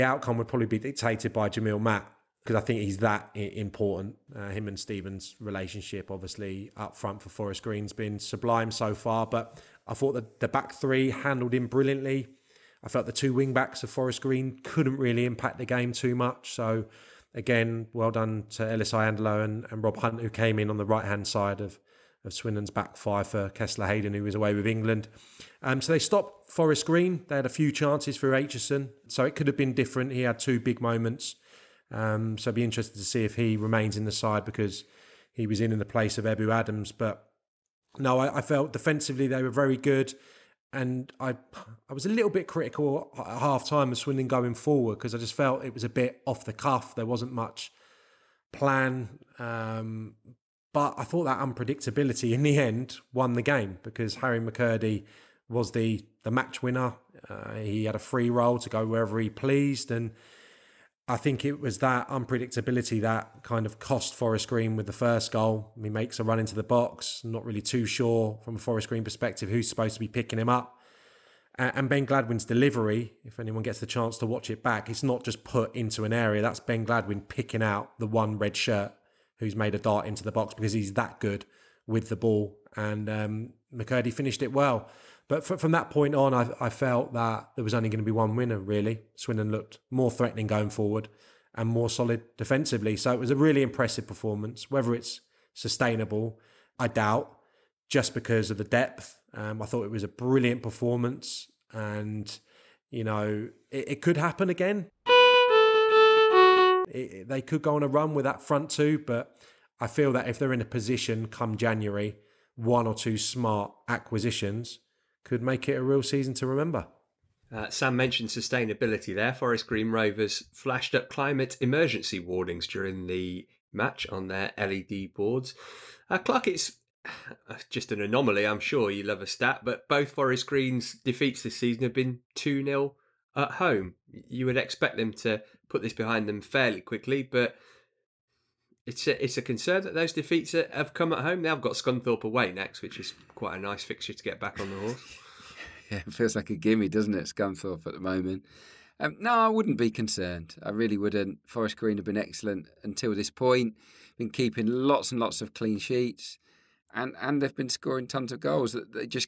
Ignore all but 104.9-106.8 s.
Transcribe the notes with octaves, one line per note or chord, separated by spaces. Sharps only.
B4
A4
A4
F#4